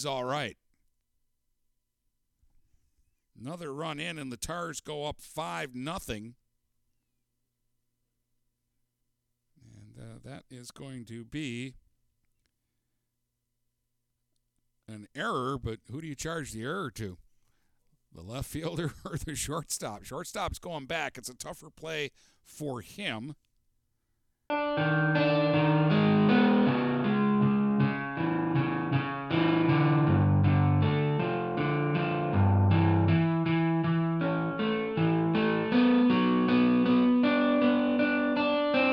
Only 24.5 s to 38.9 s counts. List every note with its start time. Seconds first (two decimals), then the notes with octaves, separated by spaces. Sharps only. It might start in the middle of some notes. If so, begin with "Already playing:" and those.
Already playing: D4
24.77 D#3
25.15 D4
25.54 D#3
25.91 G#3
26.29 B3
26.66 C#3
27.04 G#3
27.42 C#3
27.80 C#3
28.17 E3
28.55 C#3
28.93 C#3
29.31 E3
29.69 D3
30.06 G2
30.44 D3
30.82 A3
31.19 F3
31.57 D3
31.95 F3
32.33 G2
32.71 E3
33.08 E3
33.46 E3
33.84 E3
34.21 C#4
34.59 A3
34.97 E3
35.35 A3
35.72 B3
36.10 F#3
36.49 B3
36.86 B3
37.23 D4
37.62 B3
37.99 D4
38.37 D4
38.74 C4